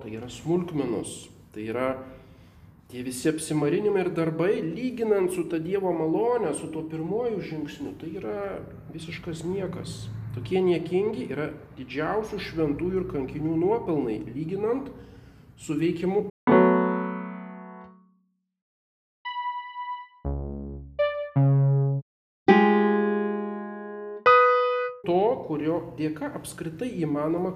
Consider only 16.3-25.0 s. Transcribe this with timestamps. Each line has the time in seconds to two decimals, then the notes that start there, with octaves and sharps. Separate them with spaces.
16.47 F#3 A3 B3
19.25 B5
20.24 C#2
20.99 D5
21.36 C#3
22.48 G#3 F4 G4
24.26 B4 D#6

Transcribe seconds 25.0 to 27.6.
to, kurio dėka apskritai įmanoma